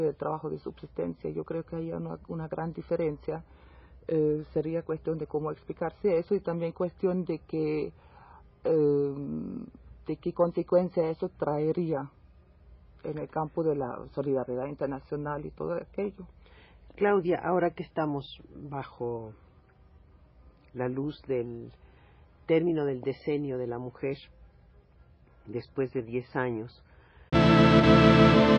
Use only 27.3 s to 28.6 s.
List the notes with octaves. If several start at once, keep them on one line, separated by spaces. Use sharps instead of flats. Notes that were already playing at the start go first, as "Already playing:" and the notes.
D2 C3 E3 A3 E4
D2 C3 E3 A3 E4
D3 A3 C4